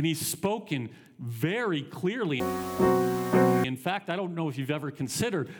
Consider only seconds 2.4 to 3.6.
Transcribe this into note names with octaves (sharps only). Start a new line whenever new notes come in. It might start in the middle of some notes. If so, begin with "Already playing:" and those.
Already playing: F#2 F#3 C4 F#4
B2 F#3 C4 F#4
B2 F#3 C4 F#4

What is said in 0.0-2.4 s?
He's spoken very clearly.